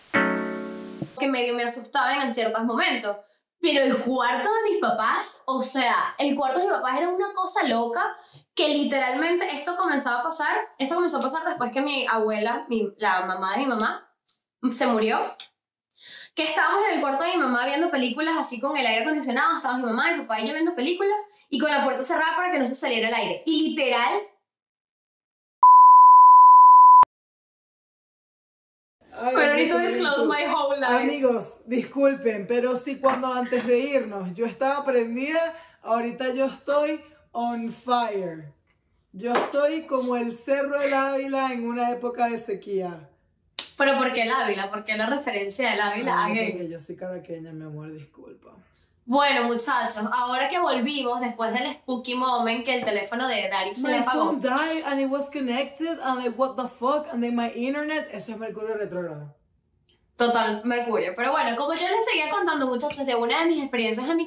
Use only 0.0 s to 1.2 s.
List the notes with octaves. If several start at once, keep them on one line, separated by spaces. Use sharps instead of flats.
F#3 A3 C#4 D#4